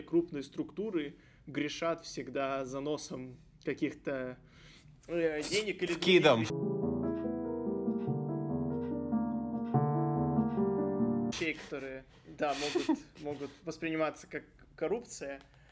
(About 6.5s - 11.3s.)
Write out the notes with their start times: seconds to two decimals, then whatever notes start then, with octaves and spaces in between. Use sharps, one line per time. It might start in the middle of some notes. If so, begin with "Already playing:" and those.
Already playing: C#3 E3
6.62 G3
6.83 E2
7.03 E4
7.24 B3
7.45 A#4
7.66 G3
7.86 A#3
8.07 D3
8.29 E4
8.49 E2
8.70 A#4
8.91 D4
9.12 A#3
9.32 A#3
9.53 A#3
9.74 D3
9.94 E4
10.16 E2
10.36 A#3
10.57 G3
10.78 D4
10.99 A#2